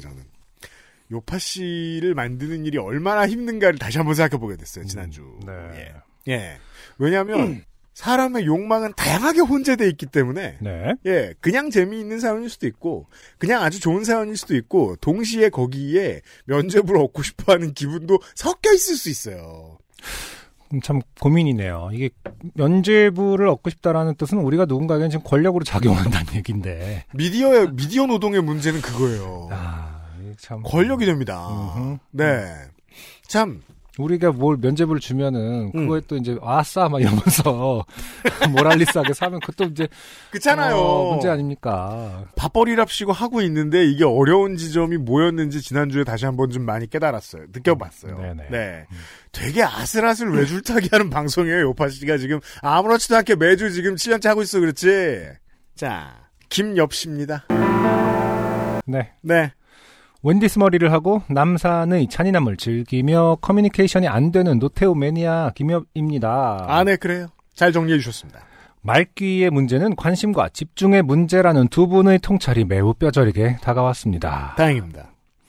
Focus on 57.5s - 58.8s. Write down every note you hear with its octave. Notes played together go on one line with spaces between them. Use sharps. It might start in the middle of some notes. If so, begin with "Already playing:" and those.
Already playing: A#1 A2 F3
G3
A3
A3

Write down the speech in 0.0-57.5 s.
저는 요파 씨를 만드는 일이 얼마나 힘든가를 다시 한번 생각해 보게 됐어요. 지난주. 네. 예. 예. 왜냐하면 사람의 욕망은 다양하게 혼재돼 있기 때문에 네. 예, 그냥 재미있는 사연일 수도 있고, 그냥 아주 좋은 사연일 수도 있고, 동시에 거기에 면접을 얻고 싶어하는 기분도 섞여 있을 수 있어요. 음, 참 고민이네요. 이게 면죄부를 얻고 싶다라는 뜻은 우리가 누군가에게 지금 권력으로 작용한다는 얘기인데. 미디어의 미디어 노동의 문제는 그거예요. 아, 참 권력이 됩니다. 음흠. 네. 참 우리가 뭘 면죄부를 주면은 음. 그거에 또 이제 아싸 막 이러면서 모랄리스하게 사면 그것도 이제 그렇잖아요. 어, 문제 아닙니까? 밥벌이랍시고 하고 있는데 이게 어려운 지점이 뭐였는지 지난주에 다시 한번 좀 많이 깨달았어요. 느껴봤어요. 네네. 네. 되게 아슬아슬 외줄타기 하는 방송이에요. 요파 씨가 지금 아무렇지도 않게 매주 지금 7년째 하고 있어 그렇지. 자, 김엽 씨입니다.